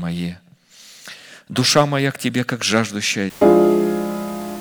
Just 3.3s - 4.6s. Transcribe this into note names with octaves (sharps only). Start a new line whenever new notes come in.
F3 G#3 D4 E4 F4 G#4